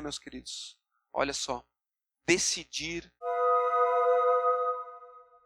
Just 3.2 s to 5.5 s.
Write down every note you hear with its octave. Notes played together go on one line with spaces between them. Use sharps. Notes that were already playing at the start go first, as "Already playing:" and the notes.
B4 F5 D#6